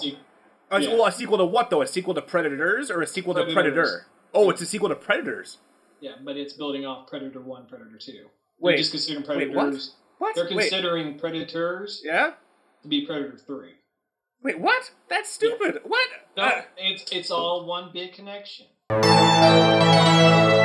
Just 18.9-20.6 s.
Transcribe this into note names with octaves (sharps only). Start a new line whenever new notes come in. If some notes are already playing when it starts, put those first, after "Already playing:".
Already playing: A2
E3 A5
E3
A2 G5
A2
E3 E5
F#5
E3
E5
A2
A2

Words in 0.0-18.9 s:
sequel. Uh, Yeah. Well, a sequel to what though? A sequel to Predators or a sequel to Predator? Oh, it's a sequel to Predators. Yeah, but it's building off Predator 1, Predator 2. Wait, They're just considering wait, Predators. what? What? They're Wait, considering Predators yeah. to be Predator 3. Wait, what? That's stupid. What? No, Uh, it's it's all one big connection.